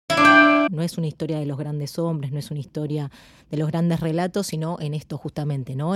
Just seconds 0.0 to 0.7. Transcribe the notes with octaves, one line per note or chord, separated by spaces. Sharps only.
E4
D4
G5